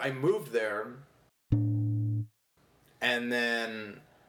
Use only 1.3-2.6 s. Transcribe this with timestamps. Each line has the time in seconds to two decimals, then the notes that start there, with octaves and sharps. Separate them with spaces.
1.52 A2 D4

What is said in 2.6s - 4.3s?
and then